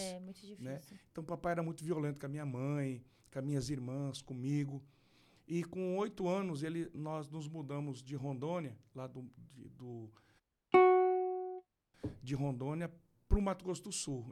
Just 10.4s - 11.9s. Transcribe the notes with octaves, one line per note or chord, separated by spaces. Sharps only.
F#4